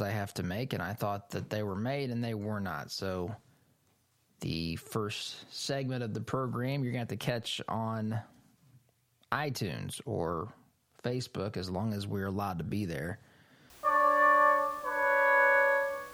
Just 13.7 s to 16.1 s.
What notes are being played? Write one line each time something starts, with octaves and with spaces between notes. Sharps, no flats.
D4 C#5 D5
D4 B4 C#5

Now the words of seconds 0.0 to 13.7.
I have to make and I thought that they were made and they were not. So the first segment of the program you're going to have to catch on iTunes or Facebook as long as we're allowed to be there.